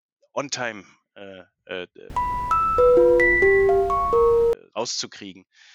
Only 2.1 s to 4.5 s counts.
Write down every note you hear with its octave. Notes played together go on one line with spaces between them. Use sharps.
B5
E6
B4
F4
B6
G4
F5
C#6
A#4